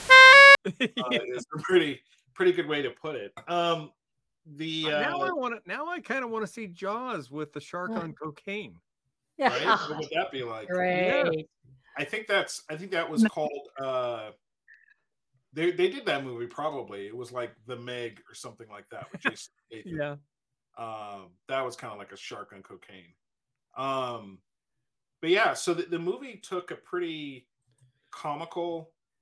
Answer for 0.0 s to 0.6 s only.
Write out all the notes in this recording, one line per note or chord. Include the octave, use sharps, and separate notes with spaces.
C5
C#5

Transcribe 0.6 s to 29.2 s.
Uh, is a pretty pretty good way to put it. Um, the now I uh, want to. Now I kind of want to see Jaws with the shark on cocaine. right? Yeah. What would that be like? Great. I think that's I think that was called uh they they did that movie probably. It was like The Meg or something like that with Jason Statham. Yeah. Um that was kind of like a shark on cocaine. Um but yeah, so the, the movie took a pretty comical